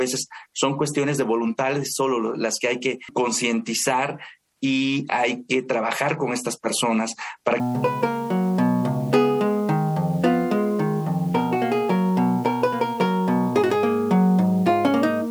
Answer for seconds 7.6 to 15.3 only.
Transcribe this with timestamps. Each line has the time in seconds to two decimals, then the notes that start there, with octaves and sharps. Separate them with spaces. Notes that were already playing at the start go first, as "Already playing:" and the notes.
Already playing: B2
7.75 C#2
7.84 B4
8.03 A#3 A#4
8.30 F#3
8.58 B2
8.85 C#2
9.13 B3 G#4
9.41 G#3
9.69 D#3
9.96 F2
10.24 B3 F4
10.51 G#3
10.79 D#3
11.06 F2
11.34 B2 A#4
11.53 F#4
11.62 A#3
11.72 G#4
11.89 F#3 A#4
12.17 B2
12.45 B2 A#4
12.63 B4
12.72 A#3
12.81 A#4
13.00 F#3 A#4
13.28 B2
13.55 G#2 G#4
13.64 F#4
13.71 G#4
13.83 A#3
14.11 F#3
14.39 G#2
14.66 G#2 F4
14.85 C#4
14.94 A#3
15.03 D#4